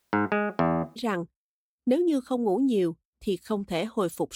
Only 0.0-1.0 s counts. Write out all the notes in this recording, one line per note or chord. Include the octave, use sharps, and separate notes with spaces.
G#2
G#3
E2